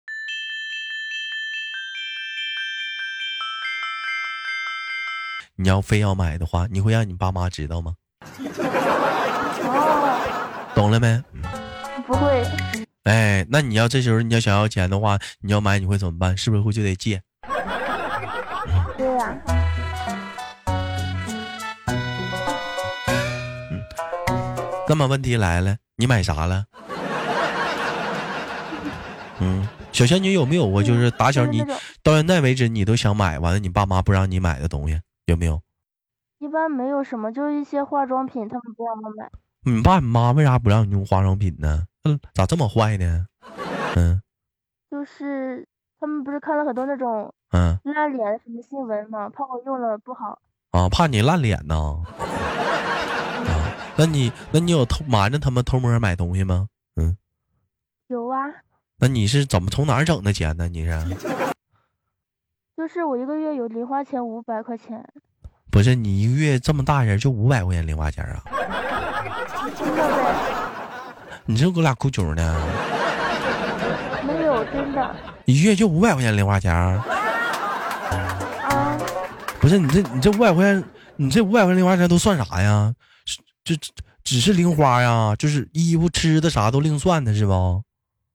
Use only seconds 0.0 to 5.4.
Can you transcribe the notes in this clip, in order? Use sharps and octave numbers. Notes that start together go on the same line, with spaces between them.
A6
E7 G7
A6
E7 G7
A6
E7 G7
A6
E7 G7
G6
D7 G7
G6
D7 G7
G6
D7 G7
G6
D7 G7
E6
G6 C7
E6
G6 C7
E6
G6 C7
E6
G6 C7
E6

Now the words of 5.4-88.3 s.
你要非要买的话，你会让你爸妈知道吗？哦，懂了没？不会。哎，那你要这时候你要想要钱的话，你要买你会怎么办？是不是会就得借？对呀。嗯。那么问题来了，你买啥了？嗯，小仙女有没有过？就是打小你到现在为止，你都想买完了，你爸妈不让你买的东西有没有？一般没有什么，就一些化妆品，他们不让我买。你爸你妈为啥不让你用化妆品呢？嗯，咋这么坏呢？嗯，就是他们不是看了很多那种嗯烂脸什么新闻吗？怕我用了不好啊，怕你烂脸呢？啊，那你那你有偷瞒着他们偷摸买东西吗？嗯，有啊。那你是怎么从哪儿整的钱呢？你是？就是我一个月有零花钱五百块钱。不是你一个月这么大人就五百块钱零花钱啊？真的呗？你这给我俩哭穷呢？没有，真的。一月就五百块钱零花钱？啊？不是你这你这五百块钱，你这五百块钱零花钱都算啥呀？这这只是零花呀？就是衣服吃的啥都另算的是不？